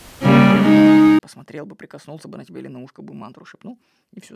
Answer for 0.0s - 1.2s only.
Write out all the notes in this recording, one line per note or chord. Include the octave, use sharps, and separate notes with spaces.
C#3 G3 A#3
G#3 D#4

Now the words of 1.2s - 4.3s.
посмотрел бы, прикоснулся бы на тебя или на ушко бы мантру шепнул, и все,